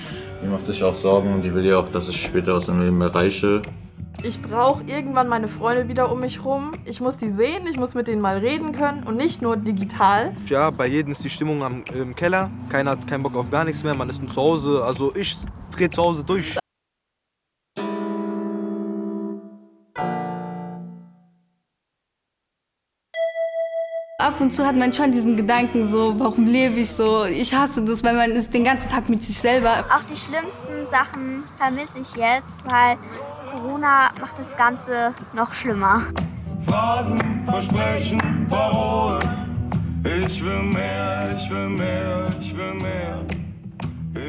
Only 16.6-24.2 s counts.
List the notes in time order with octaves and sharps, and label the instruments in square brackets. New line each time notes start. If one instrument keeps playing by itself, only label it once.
[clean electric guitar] G3 G#3 E4
[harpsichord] A#1 D3 B4
[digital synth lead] E5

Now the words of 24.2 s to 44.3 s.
Ab und zu hat man schon diesen Gedanken, so, warum lebe ich so? Ich hasse das, weil man ist den ganzen Tag mit sich selber. Auch die schlimmsten Sachen vermisse ich jetzt, weil Corona macht das Ganze noch schlimmer. Phrasen, Versprechen, Parolen. Ich will mehr, ich will mehr, ich will mehr.